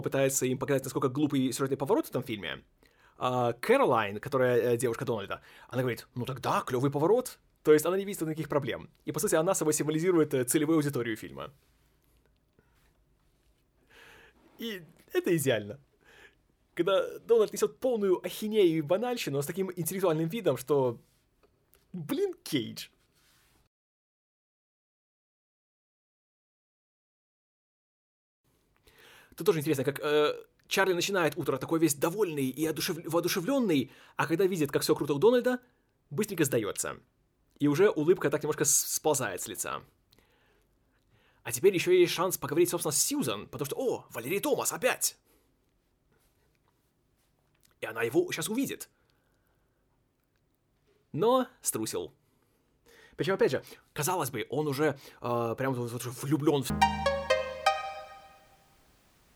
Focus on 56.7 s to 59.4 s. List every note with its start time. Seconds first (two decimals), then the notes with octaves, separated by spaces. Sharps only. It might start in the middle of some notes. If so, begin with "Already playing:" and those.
Already playing: D#2 D#3 G#3
56.81 G5 A#5
57.06 C#5
57.30 C5 D#5
57.66 D#5 G5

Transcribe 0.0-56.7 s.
пытается им показать, насколько глупый сюжетный поворот в этом фильме, э, Кэролайн, которая э, девушка Дональда, она говорит, ну тогда, клевый поворот. То есть она не видит никаких проблем. И, по сути, она собой символизирует э, целевую аудиторию фильма. И это идеально. Когда Дональд несет полную ахинею и банальщину с таким интеллектуальным видом, что... Блин, Кейдж. Тут тоже интересно, как э, Чарли начинает утро такой весь довольный и одушев... воодушевленный, а когда видит, как все круто у Дональда, быстренько сдается. И уже улыбка так немножко сползает с лица. А теперь еще есть шанс поговорить, собственно, с Сьюзан, потому что, о, Валерий Томас опять! И она его сейчас увидит. Но струсил. Причем, опять же, казалось бы, он уже э, прям вот, влюблен в